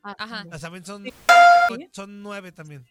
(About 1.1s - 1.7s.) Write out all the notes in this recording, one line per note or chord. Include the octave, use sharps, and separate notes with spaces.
F5